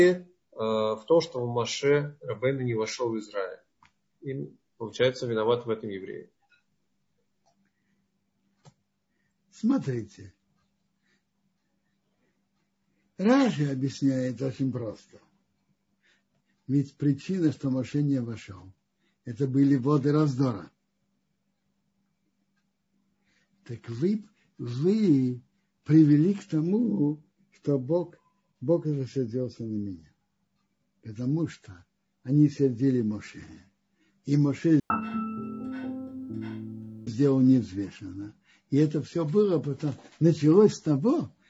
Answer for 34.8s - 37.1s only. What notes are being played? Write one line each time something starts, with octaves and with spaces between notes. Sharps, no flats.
A3 E6
A3
C3
C4
C4
C4
A2